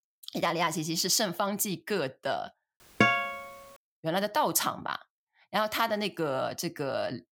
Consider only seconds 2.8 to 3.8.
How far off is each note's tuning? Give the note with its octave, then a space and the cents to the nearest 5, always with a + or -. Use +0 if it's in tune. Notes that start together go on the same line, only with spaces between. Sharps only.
C#5 +0 F5 +0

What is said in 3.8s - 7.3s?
原来的道场吧，然后他的那个这个